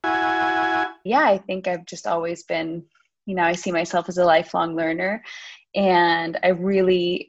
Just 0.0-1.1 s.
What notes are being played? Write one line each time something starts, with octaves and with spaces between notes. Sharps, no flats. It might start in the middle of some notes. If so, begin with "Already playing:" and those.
E4 F#4 G#5